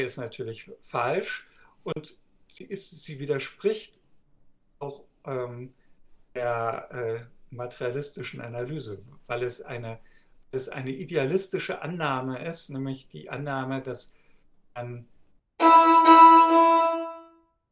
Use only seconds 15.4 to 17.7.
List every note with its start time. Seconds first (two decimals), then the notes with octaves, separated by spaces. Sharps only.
15.60 E4
16.05 E4
16.50 E4